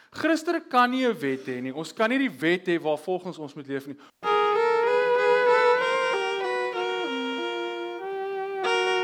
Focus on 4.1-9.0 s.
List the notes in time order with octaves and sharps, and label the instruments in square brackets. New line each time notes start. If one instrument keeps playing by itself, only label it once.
[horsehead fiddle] G#4 [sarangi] A#4
[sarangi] A4 [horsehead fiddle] A#4
[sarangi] G#4 [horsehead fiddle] B4
[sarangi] G#4
A4
[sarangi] A#4 [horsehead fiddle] C5
[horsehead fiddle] G4
[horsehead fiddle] F#4 [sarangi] B4
[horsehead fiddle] F#4 [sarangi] A#4
[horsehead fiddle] C4
F4
G4
[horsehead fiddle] F#4 [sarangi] A#4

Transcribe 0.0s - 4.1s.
Christene kan nie 'n wet hê nie. Ons kan nie die wet hê waar volgens ons moet leef nie.